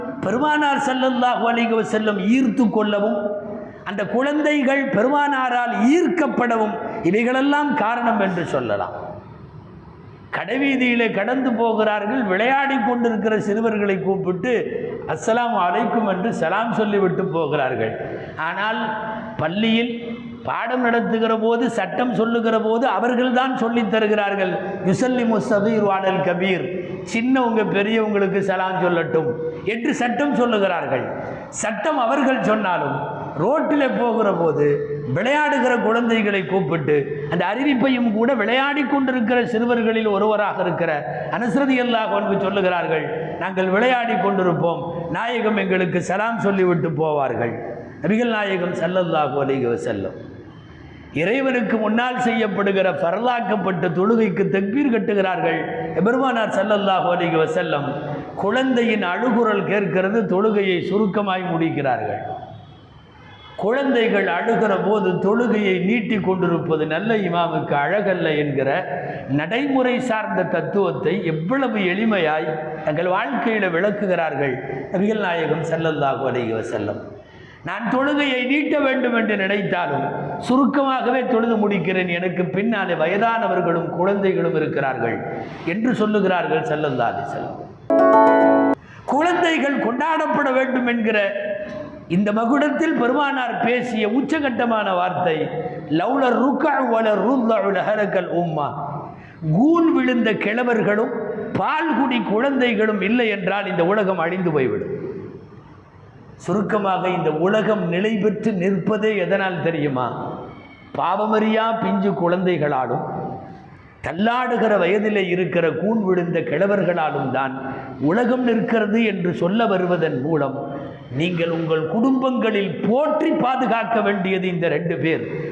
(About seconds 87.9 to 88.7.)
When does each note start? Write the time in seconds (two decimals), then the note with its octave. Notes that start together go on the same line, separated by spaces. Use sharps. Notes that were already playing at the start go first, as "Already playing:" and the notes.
Already playing: C#3 A3 C#4 E4
87.99 F#4
88.13 A4
88.27 B4
88.40 A2 F#3 C#4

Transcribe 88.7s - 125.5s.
குழந்தைகள் கொண்டாடப்பட வேண்டும் என்கிற இந்த மகுடத்தில் பெருமானார் பேசிய உச்சகட்டமான வார்த்தை லவுலர் ருக்கா வலர் ருல்லஹரக்கல் உம்மா. கூன் விழுந்த கிழவர்களும் பால்குடி குழந்தைகளும் இல்லை என்றால் இந்த உலகம் அழிந்து போய்விடும். சுருக்கமாக இந்த உலகம் நிலை பெற்று நிற்பதே எதனால் தெரியுமா? பாவமறியா பிஞ்சு குழந்தைகளாலும் தள்ளாடுகிற வயதிலே இருக்கிற கூன் விழுந்த கிழவர்களாலும் தான் உலகம் நிற்கிறது என்று சொல்ல வருவதன் மூலம் நீங்கள் உங்கள் குடும்பங்களில் போற்றி பாதுகாக்க வேண்டியது இந்த ரெண்டு பேர்.